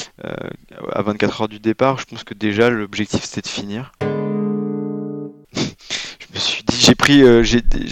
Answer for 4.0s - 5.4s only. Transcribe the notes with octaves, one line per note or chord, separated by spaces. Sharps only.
D3 G#3 B3